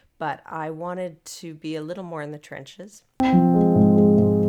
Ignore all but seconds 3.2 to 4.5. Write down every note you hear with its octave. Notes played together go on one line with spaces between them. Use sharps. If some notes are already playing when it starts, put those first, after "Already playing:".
Already playing: C4
F3
G#3
G#2
G#3
G#2